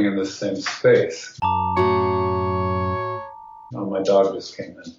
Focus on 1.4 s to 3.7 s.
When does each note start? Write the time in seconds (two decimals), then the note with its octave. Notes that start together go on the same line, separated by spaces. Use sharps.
1.42 F#2 A5 A#5 D6
1.77 A2 F#4 C#5